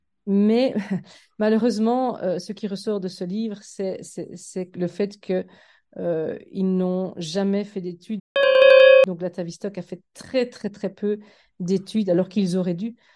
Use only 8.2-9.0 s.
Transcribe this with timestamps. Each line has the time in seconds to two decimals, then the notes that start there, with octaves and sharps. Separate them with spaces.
8.36 C#5
8.43 C5
8.55 C5
8.62 C#5
8.70 C5
8.80 C#5